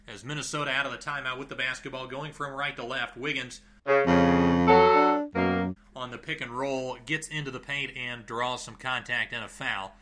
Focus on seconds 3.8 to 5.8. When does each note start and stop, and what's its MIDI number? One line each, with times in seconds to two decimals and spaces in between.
3.87 4.02 49
4.06 4.89 41
4.06 4.56 49
4.68 5.13 54
4.68 5.13 69
4.95 5.24 62
5.35 5.71 42
5.35 5.63 47
5.35 5.63 58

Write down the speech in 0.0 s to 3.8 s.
As Minnesota out of the timeout with the basketball, going from right to left, Wiggins